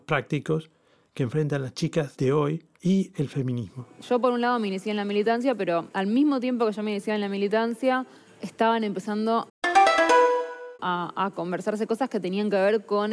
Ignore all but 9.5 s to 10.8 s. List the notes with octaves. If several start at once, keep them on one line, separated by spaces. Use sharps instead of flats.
F4
G4
E5
E4
B4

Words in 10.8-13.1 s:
a, conversarse cosas que tenían que ver con